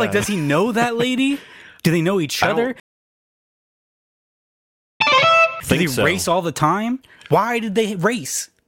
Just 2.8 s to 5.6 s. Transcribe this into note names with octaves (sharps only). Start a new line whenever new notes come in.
A5
D5
C5
C#5
E5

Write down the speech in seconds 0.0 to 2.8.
like, does he know that lady? Do they know each other?